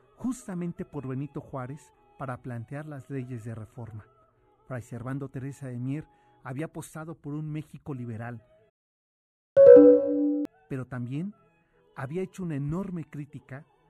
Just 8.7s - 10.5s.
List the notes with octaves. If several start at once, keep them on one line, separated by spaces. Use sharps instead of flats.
C#5
B4
D4